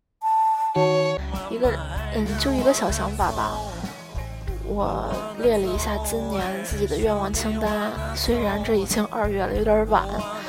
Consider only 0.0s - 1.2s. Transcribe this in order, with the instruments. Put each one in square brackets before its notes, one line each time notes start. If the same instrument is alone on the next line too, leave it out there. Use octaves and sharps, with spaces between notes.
[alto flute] A5
[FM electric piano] D#3 F#4 [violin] C#5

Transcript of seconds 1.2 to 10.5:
一个嗯就一个小想法吧。我列了一下今年自己的愿望清单，虽然这已经二月了，有点晚，